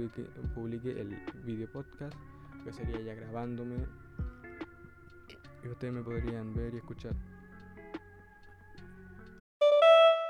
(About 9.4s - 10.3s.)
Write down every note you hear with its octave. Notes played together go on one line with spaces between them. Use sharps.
D5
D5
E5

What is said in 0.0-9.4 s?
que publique el video podcast que sería ya grabándome. Y ustedes me podrían ver y escuchar